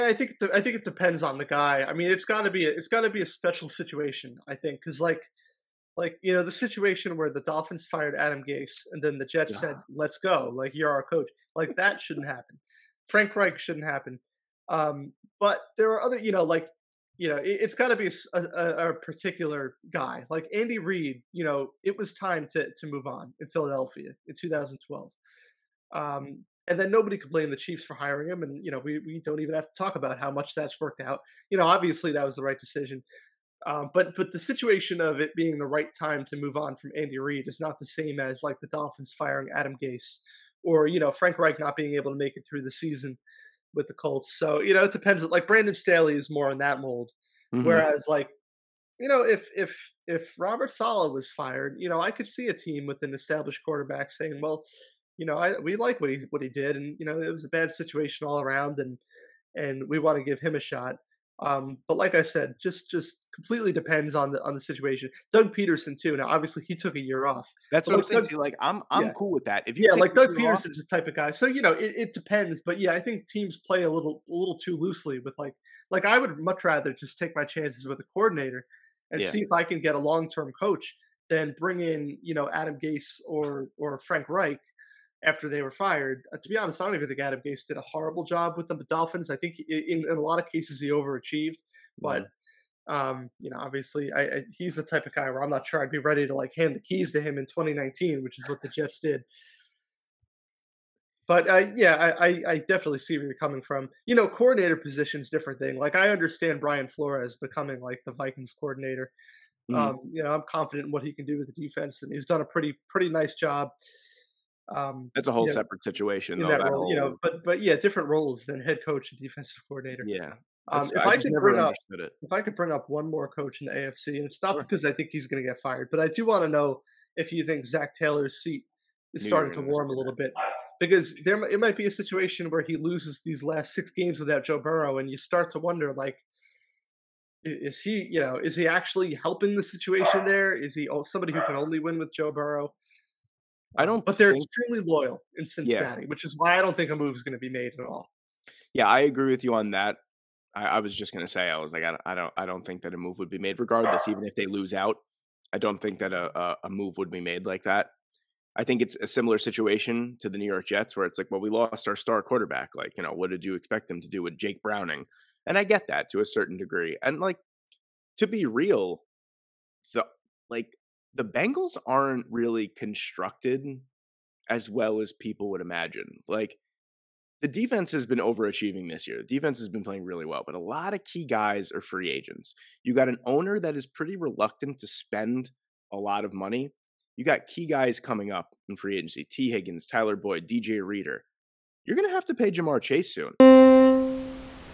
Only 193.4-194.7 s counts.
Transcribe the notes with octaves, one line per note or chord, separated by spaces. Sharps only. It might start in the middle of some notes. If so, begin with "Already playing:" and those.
Already playing: C4